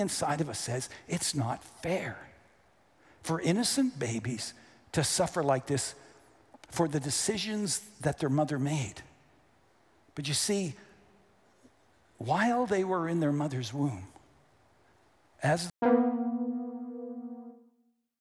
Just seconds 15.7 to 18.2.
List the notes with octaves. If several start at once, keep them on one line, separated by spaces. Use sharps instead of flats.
A#3 B3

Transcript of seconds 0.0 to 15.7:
inside of us says it's not fair for innocent babies to suffer like this for the decisions that their mother made. But you see, while they were in their mother's womb, as